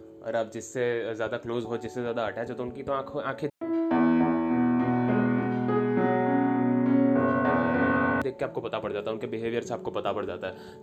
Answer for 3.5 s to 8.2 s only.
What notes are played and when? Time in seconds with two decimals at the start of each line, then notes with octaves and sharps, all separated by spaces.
3.61 E4
3.91 E2
4.20 E2
4.50 B2
4.79 B2
5.08 G#3
5.38 B2
5.68 G#4
5.97 F#3
6.26 C#4
6.57 B2
6.86 C#4
7.16 F#1
7.45 E2
7.74 F#1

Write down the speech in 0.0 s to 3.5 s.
और आप जिससे ज़्यादा क्लोज हो, जिससे ज़्यादा अटैच हो तो उनकी तो आँखों, आँखें